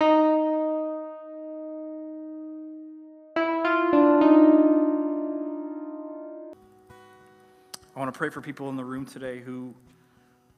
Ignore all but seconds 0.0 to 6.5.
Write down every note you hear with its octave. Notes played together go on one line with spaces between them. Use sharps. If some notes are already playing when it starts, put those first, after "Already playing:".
D#4
E4
F4
D4
D#4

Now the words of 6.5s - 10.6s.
I want to pray for people in the room today who